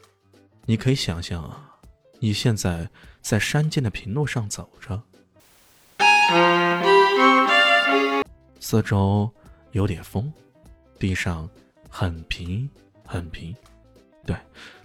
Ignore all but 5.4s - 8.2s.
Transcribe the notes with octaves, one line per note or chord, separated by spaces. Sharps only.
G#5 A#5
F3
G4 B5
C4 C#6
D5 F5
C#4 G#4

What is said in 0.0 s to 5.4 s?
你可以想象啊，你现在在山间的平路上走着，